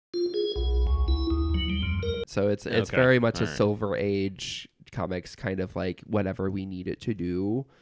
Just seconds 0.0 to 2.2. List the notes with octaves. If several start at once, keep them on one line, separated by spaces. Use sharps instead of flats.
F4
G#4
B1
C#2
E4
D#2
F#3
G3
F2
A#4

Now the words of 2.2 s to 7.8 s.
So it's it's Okay, very much a alright. Silver Age comics kind of like whatever we need it to do